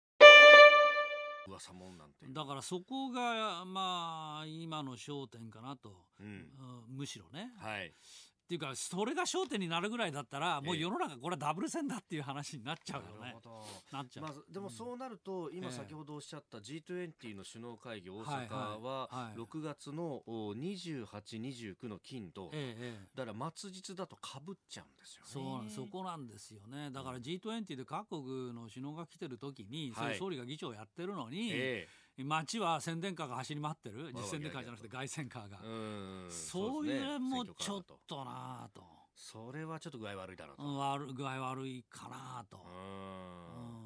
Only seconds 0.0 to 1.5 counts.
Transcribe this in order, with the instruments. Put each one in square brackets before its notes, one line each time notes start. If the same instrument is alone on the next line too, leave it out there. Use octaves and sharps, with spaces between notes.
[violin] D5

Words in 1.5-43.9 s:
噂もんなんて。だからそこがまあ今の焦点かなと、うん。うん。むしろね。はいっていうかそれが焦点になるぐらいだったらもうええ世の中これはダブル戦だっていう話になっちゃうよね。なるほ。ど。なっちゃう。まずでもそうなると、今ええ。先ほどおっしゃった G20 の首脳会議大はい阪はいははい。6月のお28、29の金と、ええええ。だから末日だとかぶっちゃうんですよね。そうなんそこなんですよね。だから G20 で各国の首脳が来てる時に、総理が議長やってるのに、え 街は宣伝カーが走り回ってる？わ実宣伝カーじゃなくて凱旋カーが、えうん。そうですね。いうのもちょっとなぁと、それはちょっと具合悪いだろうと。うん、悪具合悪いかなぁと、うん。